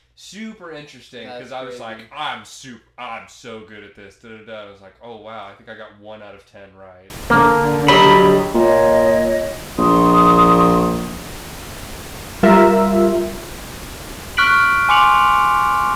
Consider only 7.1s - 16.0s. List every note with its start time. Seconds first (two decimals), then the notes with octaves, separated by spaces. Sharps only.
7.30 D3 A#3
7.88 F#3 G3 D#5 B5
8.55 A#2 C#5 D#5
9.78 A#1 C6 C#6 D#6
12.43 G3 F4 A#4 E5
14.37 C#6 F6 F#6 B6 D7 F#7
14.89 G#5 C6 D6 C#7 F7 F#7